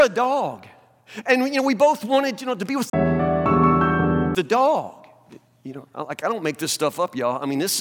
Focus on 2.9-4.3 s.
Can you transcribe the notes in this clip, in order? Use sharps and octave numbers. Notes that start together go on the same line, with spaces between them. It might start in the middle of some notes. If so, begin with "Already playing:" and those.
E2 D3 G3 C#5 E5
D5 F#5
E2 D3 G3 C#6 E6
C#6 E6
E6 G6
E2 D3 G3